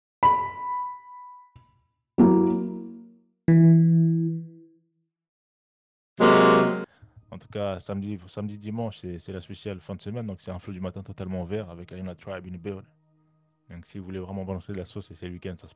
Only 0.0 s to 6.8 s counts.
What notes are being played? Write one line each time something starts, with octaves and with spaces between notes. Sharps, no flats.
B5
F#3 A#3 E4
E3
C3 F#3 G#3 A#3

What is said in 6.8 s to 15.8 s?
En tout cas, samedi, samedi dimanche, c'est la spéciale fin de semaine. Donc, c'est un flow du matin totalement vert avec Arena Tribe in the build. Donc, si vous voulez vraiment balancer de la sauce, et c'est le week-end, ça se